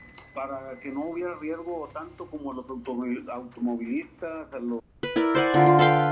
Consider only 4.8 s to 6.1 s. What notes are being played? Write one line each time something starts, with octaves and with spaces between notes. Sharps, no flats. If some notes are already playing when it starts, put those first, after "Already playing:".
B4
E4 A#4 D5
C5 D5 F#5 G#5
D3 F4 A#4
F4
A4 B4 F5 G5